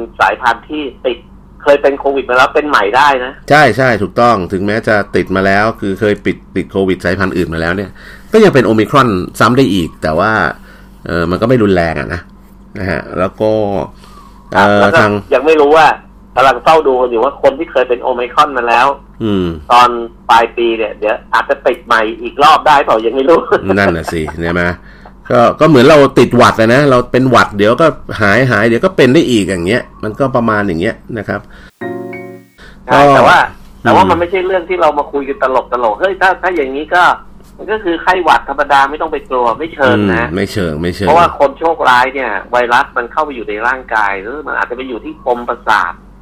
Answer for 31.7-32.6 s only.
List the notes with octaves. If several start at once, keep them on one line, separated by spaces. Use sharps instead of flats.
A#2 F#3 C#4 F4 A#6
C#7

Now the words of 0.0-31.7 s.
สายพันธุ์ที่ติดเคยเป็นโควิดมาแล้วเป็นใหม่ได้นะ ใช่ใช่ถูกต้องถึงแม้จะติดมาแล้ว คือเคยปิดติดโควิดสายพันธุ์อื่นมาแล้วเนี่ยก็ยังเป็นโอมิครอนซ้ำได้อีก แต่ว่าเออมันก็ไม่รุนแรงอะนะนะฮะแล้วก็เออแล้วก็ทางยังไม่รู้ว่ากำลังเฝ้าดูกันอยู่ว่าคนที่เคยเป็นโอมิครอนมาแล้วอืม ตอนปลายปีเนี่ยเดี๋ยวอาจจะติดใหม่อีกรอบได้เปล่ายังไม่รู้ นั่นน่ะสิเนี่ยมาก็ก็เหมือนเราติดหวัดเลยนะ เราเป็นหวัดเดี๋ยวก็หายหายเดี๋ยวก็เป็นได้อีกอย่างเงี้ย มันก็ประมาณอย่างเงี้ยนะครับ